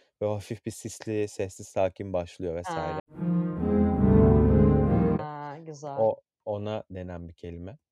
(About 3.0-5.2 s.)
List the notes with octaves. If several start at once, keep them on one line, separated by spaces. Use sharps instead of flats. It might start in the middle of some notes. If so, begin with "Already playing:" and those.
D#3 F3
E2 G#3 C4
G#1 D2 C3 G3 A3 B3
D3 G#3 C4
A2 D#3 F3 G3 A#3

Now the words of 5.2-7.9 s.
A, güzel. O ona denen bir kelime.